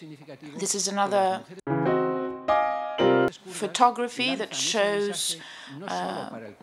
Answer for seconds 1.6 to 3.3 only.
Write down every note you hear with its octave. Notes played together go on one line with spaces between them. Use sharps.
C#3 E3
C4 F#4 D#5
D#5 F5 G#5 D6
C3 G3 C4 F4 A#4 F#7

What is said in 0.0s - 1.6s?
This is another